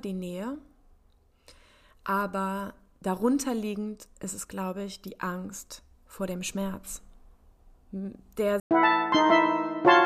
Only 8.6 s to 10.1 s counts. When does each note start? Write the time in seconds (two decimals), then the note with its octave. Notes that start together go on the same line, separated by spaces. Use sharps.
8.71 E4 F#5
8.83 A5
9.12 D#4 C6
9.30 E4 E5 C6
9.85 F4 F#4 C#5 F5 A5 C6